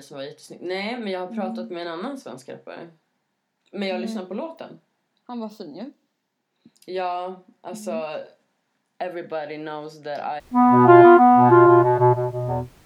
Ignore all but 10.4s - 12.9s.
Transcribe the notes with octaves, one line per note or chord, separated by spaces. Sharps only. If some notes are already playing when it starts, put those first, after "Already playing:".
B3
B2
F4
B3
B3
B2
F4
B2
B2
B2
B2
B2
E2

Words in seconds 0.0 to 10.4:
som var jättesnygg. Nej, men jag har pratat med en annan svensk rappare. Men jag lyssnar på låten. Han var fin ju. Ja, alltså everybody knows that